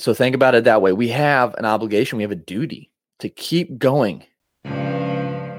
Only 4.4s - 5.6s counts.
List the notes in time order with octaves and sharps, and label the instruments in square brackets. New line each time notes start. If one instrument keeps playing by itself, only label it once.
[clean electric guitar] C#2 [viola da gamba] G2 F3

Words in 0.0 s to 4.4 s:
so think about it that way. We have an obligation, we have a duty to keep going